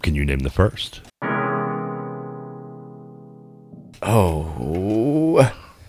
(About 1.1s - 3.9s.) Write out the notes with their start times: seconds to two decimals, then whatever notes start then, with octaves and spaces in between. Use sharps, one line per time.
1.22 C3 E3 G#3 B3 C#4 A#4